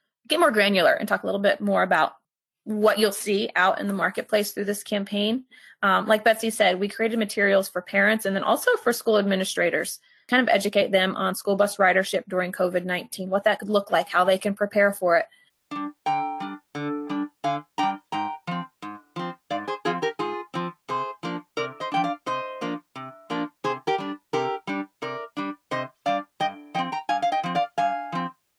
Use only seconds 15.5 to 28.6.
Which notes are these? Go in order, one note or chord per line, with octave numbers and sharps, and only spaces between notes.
G3 D4
D3 G5 A#5
G3 D4
D3
G3 D4
D3 F5 G#5
G3 D4 G5 A#5
G#2 G5 A#5
F3 C4
G#2
F3 C4
G#2 D5 F5
G#4 C5
F3 C4 F4 G#4
G4 A#4
G#2 F4 G#4
F3 C4
C3 G#4 C5
F3 A#3 D4
C3 A#4 D5
C5 D#5
F3 A#3 D4 G5
D5 F5
C3 C5 D#5
F3 A#3 D4
C3
F3 A#3 D4
C3 G#4 C5
G4 A#4
G3 D4
C3 G4 A#4
G3 D4
C3 A#4 D5
G3 D4
C3 C5 D#5
G3 D4 D5 F5
G2 D#5 G5
F3 C4 D#5 G5
G5 A#5
G2 F5 G#5
F5
D#5 G5
F3 C4
D5 F5
G2 F5 G#5
F3 C4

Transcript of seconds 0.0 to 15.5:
get more granular and talk a little bit more about what you'll see out in the marketplace through this campaign. Um, like Betsy said, we created materials for parents and then also for school administrators, kind of educate them on school bus ridership during COVID 19, what that could look like, how they can prepare for it.